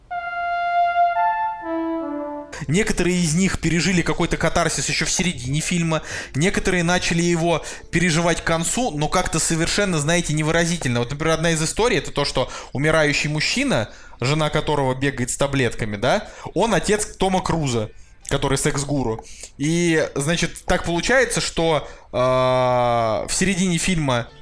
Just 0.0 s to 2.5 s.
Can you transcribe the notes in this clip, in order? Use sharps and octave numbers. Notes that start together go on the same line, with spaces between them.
F5
A5
E4
D4